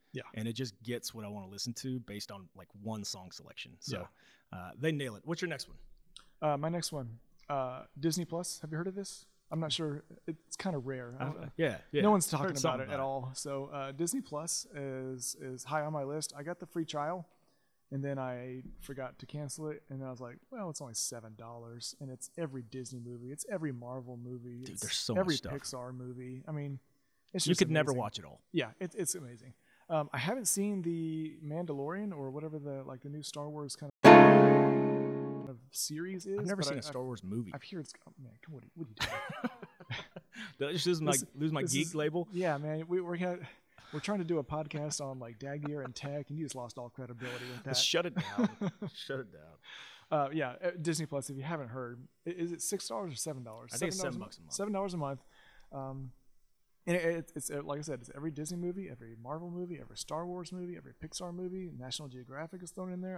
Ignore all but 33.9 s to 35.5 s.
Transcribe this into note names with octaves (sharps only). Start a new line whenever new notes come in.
C#3 G#3 A3 D#4 F4 A4